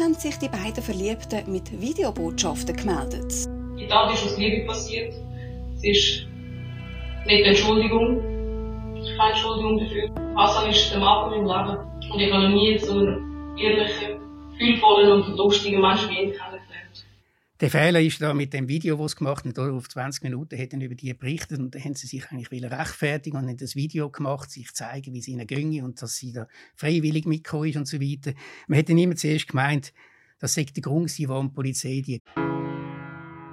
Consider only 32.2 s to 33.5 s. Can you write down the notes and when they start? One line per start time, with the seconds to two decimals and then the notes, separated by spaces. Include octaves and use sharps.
32.36 C#3 E3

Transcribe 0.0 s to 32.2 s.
haben sich die beiden Verliebten mit Videobotschaften gemeldet. Die Tat ist aus Liebe passiert. Es ist nicht Entschuldigung. Es ist keine Entschuldigung dafür. Hassan ist der Mann in meinem Leben. Und ich habe noch nie so einen ehrlichen, fühlvollen und lustigen Menschen wie ihn kennengelernt. Der Fehler ist da mit dem Video, das sie gemacht haben, auf 20 Minuten hätten über die berichtet und dann haben sie sich eigentlich rechtfertigen und haben das Video gemacht, sich zeigen, wie es ihnen ginge und dass sie da freiwillig mitgekommen ist und so weiter. Man hätte immer zuerst gemeint, das sei der Grund gewesen, warum die Polizei die